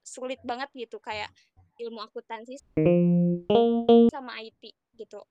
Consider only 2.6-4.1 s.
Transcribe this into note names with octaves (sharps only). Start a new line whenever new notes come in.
D#3
F3
G#3
A#3
A#3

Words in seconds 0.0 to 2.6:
sulit banget gitu. Kayak ilmu akuntansi